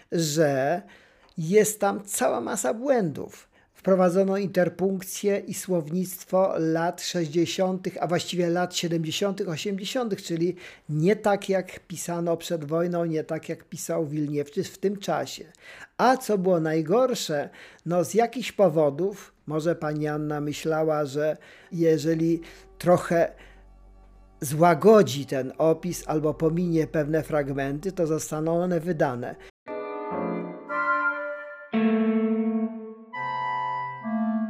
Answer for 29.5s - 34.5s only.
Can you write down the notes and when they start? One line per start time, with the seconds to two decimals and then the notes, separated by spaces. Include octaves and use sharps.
29.68 B3 D4 D#4 G#4 D#5
30.11 F3 A3 C#4
30.68 D4 B5 C6 F6
31.11 D5
31.73 A3 A#3
33.14 C3 B3 C5 A5 B5
34.02 A3 A#3